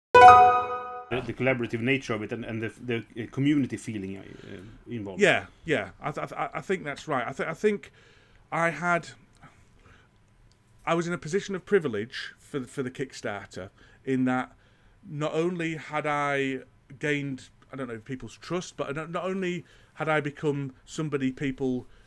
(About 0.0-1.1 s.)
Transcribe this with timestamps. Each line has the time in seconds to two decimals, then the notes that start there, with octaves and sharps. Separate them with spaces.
0.15 B4
0.21 F#5
0.28 D#6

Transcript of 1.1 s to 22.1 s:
Uh, the, the collaborative nature of it and, and the, the uh, community feeling uh, involved. Yeah, yeah. I, th- I, I think that's right. I, th- I think I had. I was in a position of privilege for the, for the Kickstarter in that not only had I gained I don't know people's trust, but not, not only had I become somebody people